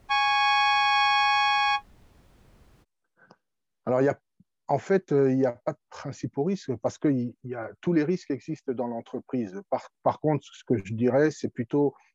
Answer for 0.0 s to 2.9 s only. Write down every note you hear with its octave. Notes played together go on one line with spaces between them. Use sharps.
G#5 C#6